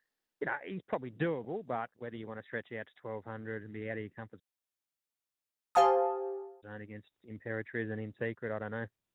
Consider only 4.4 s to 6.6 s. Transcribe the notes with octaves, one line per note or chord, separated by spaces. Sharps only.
G4 C5 F5 G#5 A5 D#6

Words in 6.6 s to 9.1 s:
zone against Imperatriz and In Secret, I don't know.